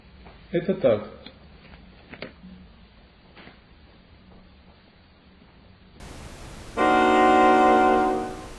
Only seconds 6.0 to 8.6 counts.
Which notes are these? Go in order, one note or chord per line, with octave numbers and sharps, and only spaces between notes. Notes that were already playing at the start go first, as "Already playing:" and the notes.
A#3 D4 D#4 F#4 C5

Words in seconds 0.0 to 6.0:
это так.